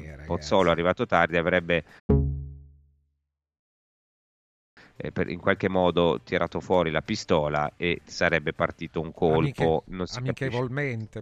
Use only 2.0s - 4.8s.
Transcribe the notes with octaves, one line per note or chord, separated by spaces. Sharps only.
G#1 D2 C#3